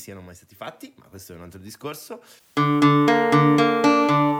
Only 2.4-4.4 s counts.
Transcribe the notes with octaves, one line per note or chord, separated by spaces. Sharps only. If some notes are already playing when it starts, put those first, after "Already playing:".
D3
D3
A#3
D3
A#3
D4
D3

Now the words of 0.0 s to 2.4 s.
siano mai stati fatti, ma questo è un altro discorso.